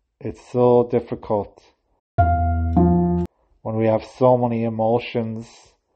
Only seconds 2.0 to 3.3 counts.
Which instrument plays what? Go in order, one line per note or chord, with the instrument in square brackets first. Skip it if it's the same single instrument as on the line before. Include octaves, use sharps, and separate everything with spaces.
[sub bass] E2 [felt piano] F5
[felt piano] F3